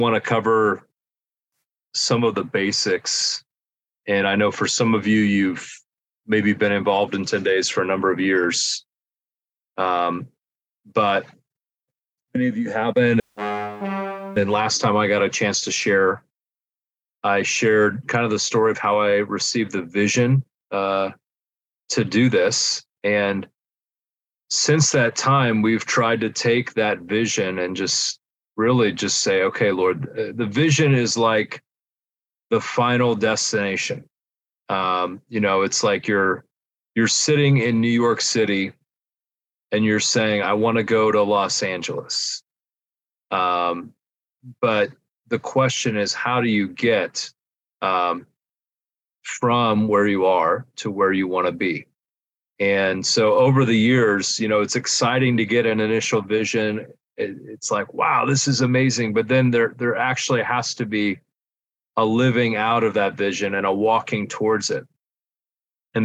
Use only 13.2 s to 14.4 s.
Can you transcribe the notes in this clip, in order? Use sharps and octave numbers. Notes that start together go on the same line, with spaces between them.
G#2
G3